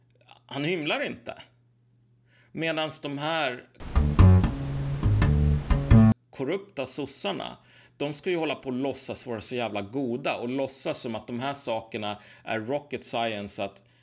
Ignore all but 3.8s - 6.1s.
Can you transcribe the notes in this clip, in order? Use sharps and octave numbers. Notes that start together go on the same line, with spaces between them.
D2
F#2
C#3
G#1
D2
C#3
A2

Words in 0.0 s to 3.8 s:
han hymlar inte. Medan de här